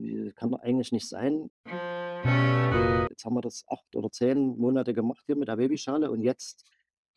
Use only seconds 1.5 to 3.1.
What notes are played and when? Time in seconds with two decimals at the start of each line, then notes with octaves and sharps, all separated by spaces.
1.66 F3
2.25 G2 B2 A3 C#4
2.72 F1 A#2 A#3 F#4 B4 D#5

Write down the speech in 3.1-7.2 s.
Jetzt haben wir das acht oder zehn Monate gemacht hier mit der Babyschale und jetzt,